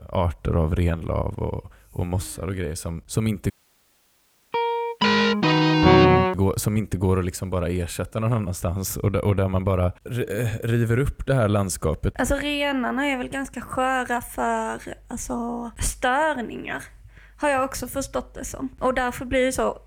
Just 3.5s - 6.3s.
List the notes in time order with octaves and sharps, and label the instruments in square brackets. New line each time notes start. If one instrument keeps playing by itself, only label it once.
[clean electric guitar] A#4
[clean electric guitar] G#3 [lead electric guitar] A#4 B5
[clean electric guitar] D#3 F#4 B4 [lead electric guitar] D#4
[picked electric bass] F2 B2 [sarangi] F#3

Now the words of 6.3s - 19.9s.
går, som inte går att liksom bara ersätta någon annanstans och där, och där man bara eh, river upp det här landskapet. Alltså renarna är väl ganska sköra för alltså, störningar. Har jag också förstått det som. Och därför blir så